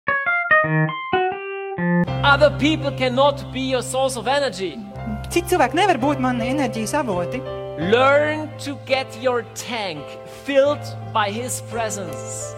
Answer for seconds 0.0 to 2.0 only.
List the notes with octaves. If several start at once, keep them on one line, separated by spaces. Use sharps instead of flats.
C#5
F5
D#5
D#3
C6
F#4
G4
F3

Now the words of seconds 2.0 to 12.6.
Other people cannot be your source of energy. Citi cilvēki nevar būt mani enerģijas avoti. Learn to get your tank filled by His presence.